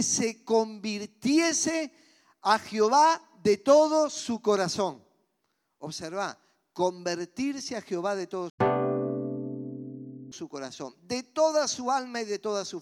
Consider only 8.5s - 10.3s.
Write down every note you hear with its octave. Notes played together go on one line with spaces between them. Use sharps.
C3 A3 B3 D4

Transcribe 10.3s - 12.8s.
su corazón, de toda su alma y de todas sus